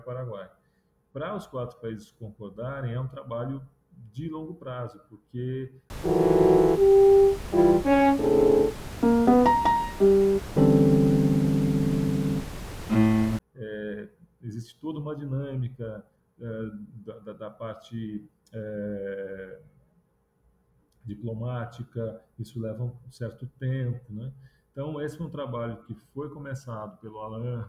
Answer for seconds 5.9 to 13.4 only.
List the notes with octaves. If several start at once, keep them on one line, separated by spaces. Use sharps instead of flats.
D#3 E3 F#3 F4 F#4 A4
G4
E3 G3 E4 F4
C#4
A2 C#3 C4 D4 G#4 A4
A#3
B3
A#5
A#5
G3
D3 E3 G3 C4 C#4 A4
A2